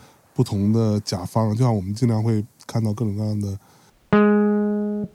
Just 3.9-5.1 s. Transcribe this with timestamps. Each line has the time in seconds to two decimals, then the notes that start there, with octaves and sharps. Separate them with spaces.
4.13 G#3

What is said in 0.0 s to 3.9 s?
不同的甲方，就像我们经常会看到各种各样的